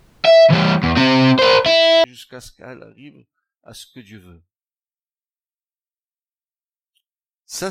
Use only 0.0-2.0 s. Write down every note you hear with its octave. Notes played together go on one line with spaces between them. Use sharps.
E5
E3 G3
E2
C4 G4
A#4 C5
E4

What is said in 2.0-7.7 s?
jusqu'à ce qu'elle arrive à ce que Dieu veut. Ça,